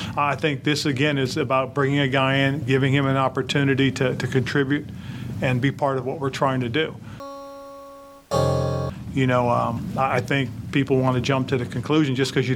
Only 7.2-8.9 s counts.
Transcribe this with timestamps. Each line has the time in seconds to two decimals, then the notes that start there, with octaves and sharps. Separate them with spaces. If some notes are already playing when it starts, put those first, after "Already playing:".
Already playing: C#4
8.31 F2 C3 D#3 C#4